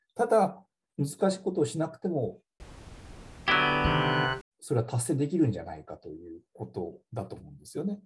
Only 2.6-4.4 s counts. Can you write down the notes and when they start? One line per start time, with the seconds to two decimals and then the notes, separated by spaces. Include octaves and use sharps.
3.48 D3 F#3 B3 E4 G4
3.84 C3 D#3 F#6